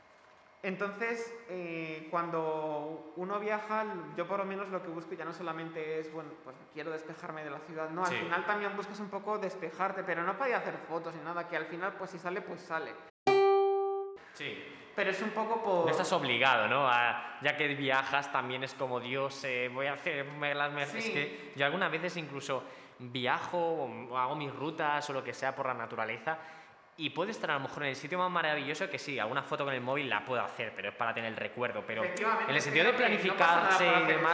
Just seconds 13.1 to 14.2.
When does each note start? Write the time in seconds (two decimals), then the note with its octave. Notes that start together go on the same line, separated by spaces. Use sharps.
13.27 G4